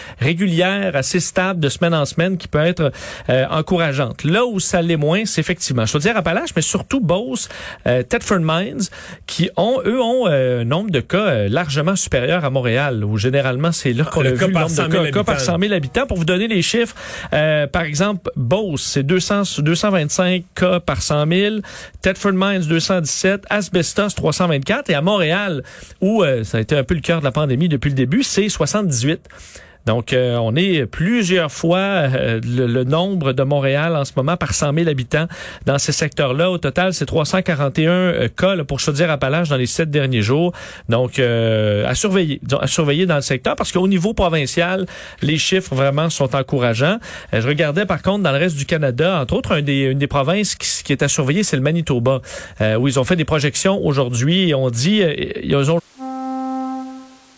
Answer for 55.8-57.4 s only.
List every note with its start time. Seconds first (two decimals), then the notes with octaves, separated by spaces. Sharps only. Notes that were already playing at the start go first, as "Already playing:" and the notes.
55.98 C4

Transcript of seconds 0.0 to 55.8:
régulière, assez stable de semaine en semaine qui peut être euh, encourageante. Là où ça l'est moins, c'est effectivement, je veux dire Appalaches, mais surtout Beauce, euh, Thetford Mines, qui ont, eux, ont euh, un nombre de cas euh, largement supérieur à Montréal, où généralement c'est là qu'on le a vu le nombre 100 de 000 cas, cas par habitants. 100 000 habitants. Pour vous donner les chiffres, euh, par exemple, Beauce, c'est 200, 225 cas par 100 000, Thetford Mines, 217, Asbestos, 324, et à Montréal, où euh, ça a été un peu le cœur de la pandémie depuis le début, c'est 78. Donc, euh, on est plusieurs fois euh, le, nombre de Montréal en ce moment par 100 000 habitants dans ces secteurs-là. Au total, c'est 341 euh, cas là, pour Chaudière-Appalaches dans les sept derniers jours. Donc, à surveiller, à surveiller dans le secteur parce qu'au niveau provincial, les chiffres vraiment sont encourageants. Je regardais par contre dans le reste du Canada, entre autres, une des provinces qui, qui est à surveiller, c'est le Manitoba, euh, où ils ont fait des projections aujourd'hui et on dit, euh, ils ont le